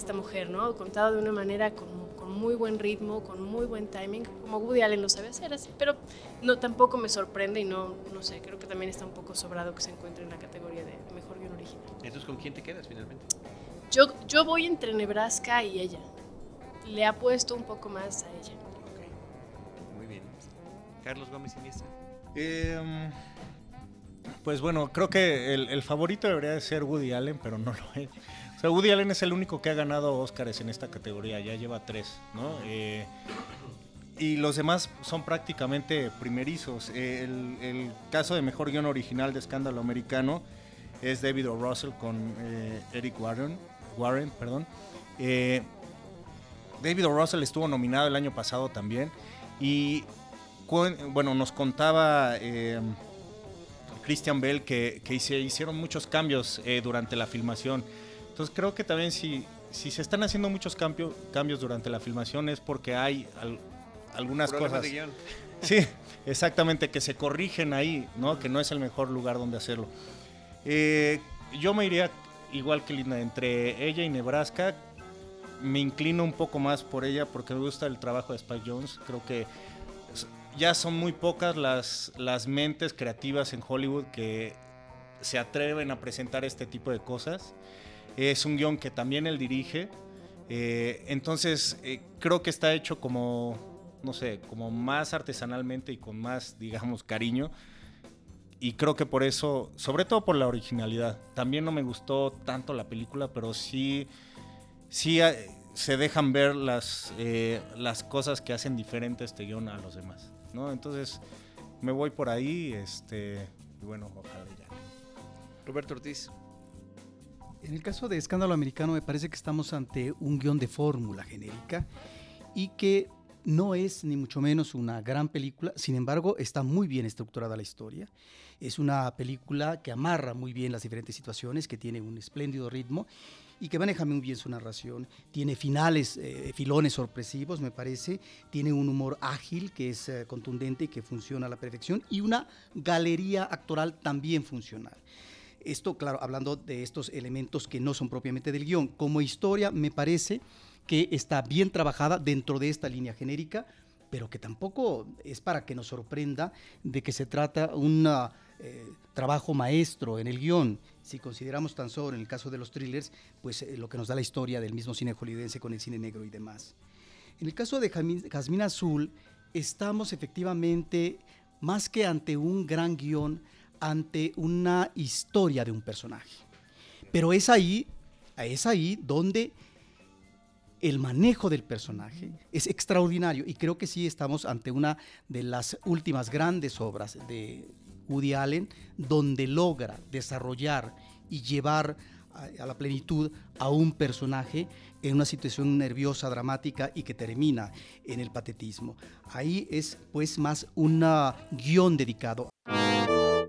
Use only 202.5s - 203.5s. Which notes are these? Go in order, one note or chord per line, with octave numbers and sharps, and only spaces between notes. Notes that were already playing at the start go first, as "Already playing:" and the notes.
G#2 B2 A#3
E2 E3 A4 D5